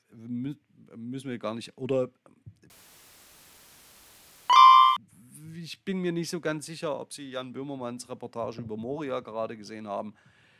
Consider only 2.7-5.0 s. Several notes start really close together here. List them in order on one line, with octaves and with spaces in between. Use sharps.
B5 C6 D6